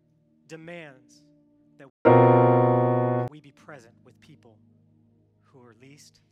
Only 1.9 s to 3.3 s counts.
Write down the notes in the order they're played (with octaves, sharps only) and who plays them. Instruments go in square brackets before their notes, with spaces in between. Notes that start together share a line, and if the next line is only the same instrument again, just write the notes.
[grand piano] B2 C4 F4 A#4